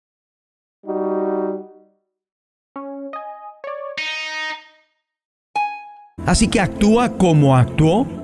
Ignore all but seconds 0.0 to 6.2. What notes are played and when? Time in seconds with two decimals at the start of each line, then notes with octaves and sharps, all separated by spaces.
0.86 G3 D#4 F#4
2.76 C#4
3.13 D#5 G#5
3.64 C#5 D5
3.98 D#4 C#7
5.56 G#5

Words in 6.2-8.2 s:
Así que actúa como actuó